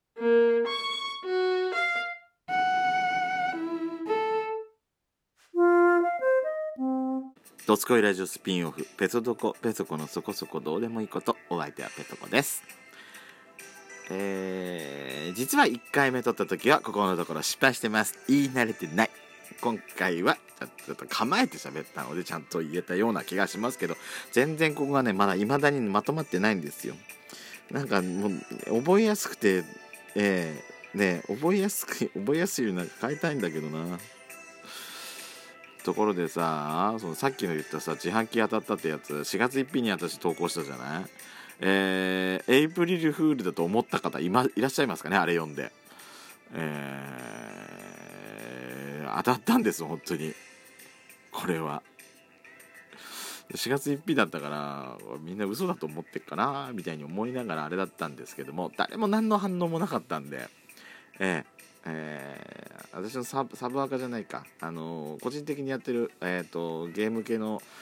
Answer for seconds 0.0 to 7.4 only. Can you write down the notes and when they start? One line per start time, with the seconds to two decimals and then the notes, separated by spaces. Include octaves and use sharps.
0.18 A#3
0.67 C#6
1.25 F#4
1.75 F5
2.50 F#5
3.56 E4
4.08 A4
5.55 F4
6.02 F5
6.20 C5
6.44 D#5
6.77 C4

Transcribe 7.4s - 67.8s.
ドスコイラジオスピンオフ、ペソドコ、ペソコのそこそこどうでもいいこと、お相手はペソコです。えー、実は1回目撮った時はここのところ失敗してます。言い慣れてない。今回はちょっと構えて喋ったのでちゃんと言えたような気がしますけど、全然ここがね、まだ未だにまとまってないんですよ。なんかもう、覚えやすくて、えー、ね覚えやすく、覚えやすいように変えたいんだけどな。ところでさそのさっきの言ったさ自販機当たったってやつ4月1日に私投稿したじゃない？えー、エイプリルフールだと思った方い,、ま、いらっしゃいますかね？あれ読んで。えー、当たったんです本当に。これは。4月1日だったからみんな嘘だと思ってっかなみたいに思いながらあれだったんですけども誰も何の反応もなかったんで ええー、私のサブサブアカじゃないか、あのー、個人的にやってる、えーと、ゲーム系の、